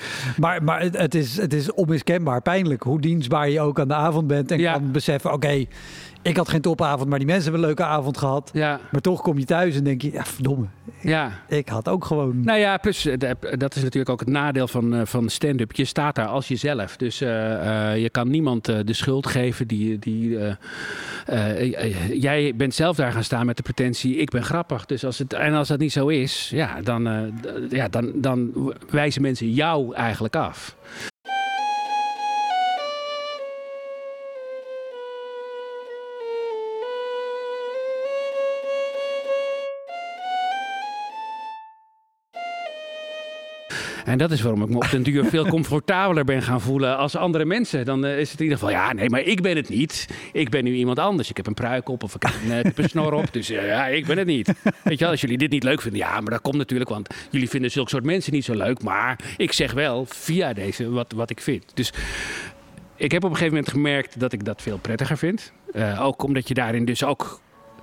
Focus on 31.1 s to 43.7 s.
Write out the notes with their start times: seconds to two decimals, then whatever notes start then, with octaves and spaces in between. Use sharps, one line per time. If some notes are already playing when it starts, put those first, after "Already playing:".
31.27 G5
31.58 G#5
31.89 G#5
32.20 G#5
32.50 F#5
32.81 D5
33.43 C#5
34.35 C5
34.66 C5
34.97 B4
35.90 B4
36.20 A#4
36.51 A4
36.82 B4
37.74 C5
38.05 C#5
38.35 C#5
38.66 C#5
38.97 C#5
39.28 C#5
39.89 F5
40.21 F#5
40.51 G5
40.82 G#5
41.13 A5
42.36 F5
42.66 D#5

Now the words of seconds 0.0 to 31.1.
maar maar het, het, is, het is onmiskenbaar pijnlijk hoe dienstbaar je ook aan de avond bent. En kan beseffen, oké, ik had geen topavond, maar die mensen hebben een leuke avond gehad. Ja. Maar toch kom je thuis en denk je, ja, verdomme. Ja. Ik had ook gewoon... Nou ja, plus eh, dat is natuurlijk ook het nadeel van, eh, van stand-up. Je staat daar als jezelf. Dus uh, uh, je kan niemand de schuld geven die... die jij bent zelf daar gaan staan met de pretentie, ik ben grappig. Dus als het, en als dat niet zo is, ja, dan, ja, dan, dan wijzen mensen jou eigenlijk af.